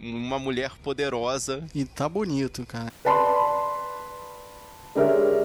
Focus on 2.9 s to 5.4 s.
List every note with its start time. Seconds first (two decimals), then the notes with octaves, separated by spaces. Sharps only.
3.05 B4 D5 A5 B5 C6
4.95 G#3 D4 G4 A#4 C#5 E5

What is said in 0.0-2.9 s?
Uma mulher poderosa. E tá bonito, cara.